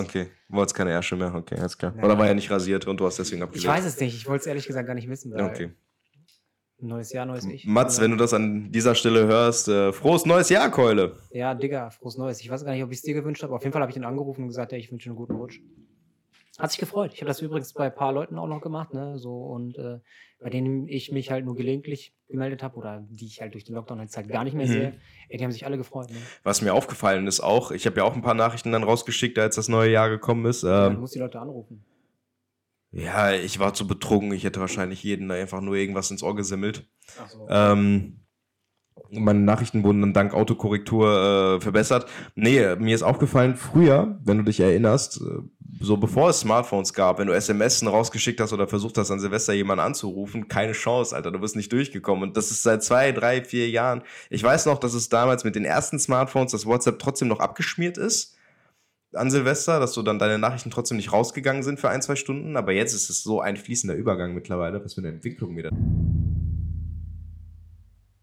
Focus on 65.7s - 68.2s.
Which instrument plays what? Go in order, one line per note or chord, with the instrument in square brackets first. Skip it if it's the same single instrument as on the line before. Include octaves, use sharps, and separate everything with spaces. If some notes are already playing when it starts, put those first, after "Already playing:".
[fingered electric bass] G1 E2 A2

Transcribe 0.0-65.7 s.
Okay, wollt's keine Ärsche mehr? Okay, alles klar. Ja. Oder war er nicht rasiert und du hast deswegen Ich abgelehnt? weiß es nicht, ich wollte es ehrlich gesagt gar nicht wissen. Okay. Neues Jahr, neues Ich. Mats, wenn du das an dieser Stelle hörst, äh, frohes neues Jahr, Keule. Ja, Digga, frohes Neues. Ich weiß gar nicht, ob ich es dir gewünscht habe. Auf jeden Fall habe ich ihn angerufen und gesagt, ey, ich wünsche dir einen guten Rutsch. Hat sich gefreut. Ich habe das übrigens bei ein paar Leuten auch noch gemacht, ne, so und äh, bei denen ich mich halt nur gelegentlich gemeldet habe oder die ich halt durch den Lockdown jetzt halt gar nicht mehr Mhm. sehe. Ey, die haben sich alle gefreut. Ne? Was mir aufgefallen ist auch, ich habe ja auch ein paar Nachrichten dann rausgeschickt, als das neue Jahr gekommen ist. Ja, du Ähm, musst die Leute anrufen. Ja, ich war zu betrunken. Ich hätte wahrscheinlich jeden einfach nur irgendwas ins Ohr gesimmelt. Ach so. Ähm, meine Nachrichten wurden dann dank Autokorrektur äh, verbessert. Nee, mir ist aufgefallen, früher, wenn du dich erinnerst, äh, so bevor es Smartphones gab, wenn du SMS rausgeschickt hast oder versucht hast, an Silvester jemanden anzurufen, keine Chance, Alter, du bist nicht durchgekommen. Und das ist seit zwei, drei, vier Jahren. Ich weiß noch, dass es damals mit den ersten Smartphones das WhatsApp trotzdem noch abgeschmiert ist an Silvester, dass so dann deine Nachrichten trotzdem nicht rausgegangen sind für ein, zwei Stunden. Aber jetzt ist es so ein fließender Übergang mittlerweile, was für eine Entwicklung wir da